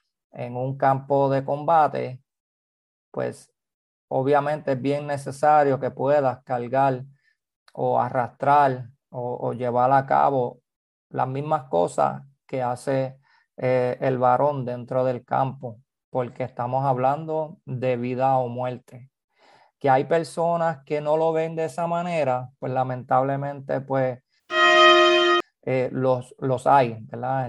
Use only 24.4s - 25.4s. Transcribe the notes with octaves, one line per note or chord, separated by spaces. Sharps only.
F4 D#5